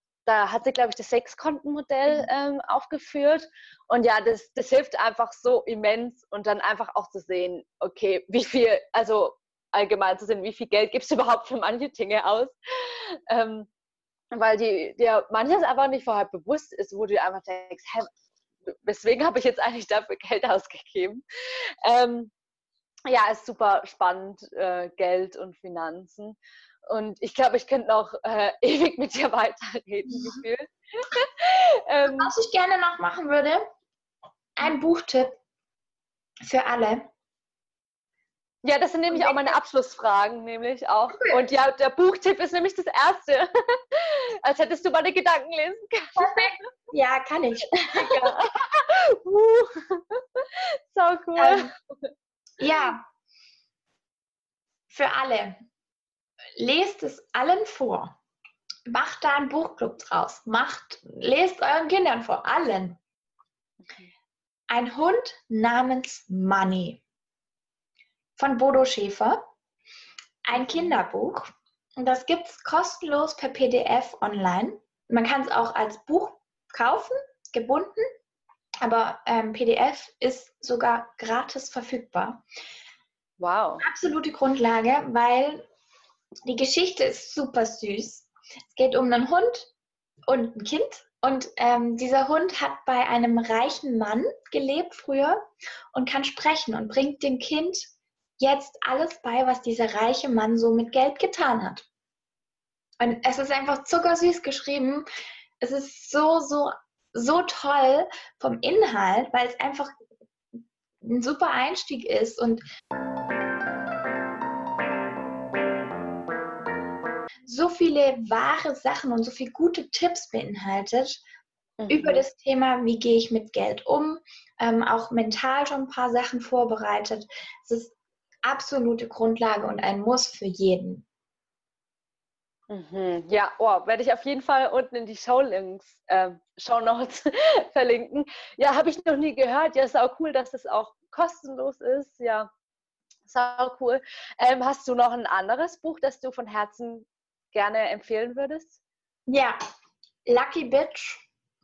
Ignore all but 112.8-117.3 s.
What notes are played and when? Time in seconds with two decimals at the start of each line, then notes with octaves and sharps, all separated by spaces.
112.91 C2 A5
113.17 A5
113.29 A#2 G3 C4
113.41 G5
113.60 G5
113.67 C2 F5
113.87 F5
113.91 E5
114.04 A#2 G3 C4
114.16 A5
114.41 C2 A#5
114.67 A#5
114.78 C3 G3 A#3 D4
114.92 A5
115.17 C2
115.53 C3 G3 A#3 D4
115.91 F2
116.28 E3 A#3
116.66 F2 A#4
117.03 E3 A#3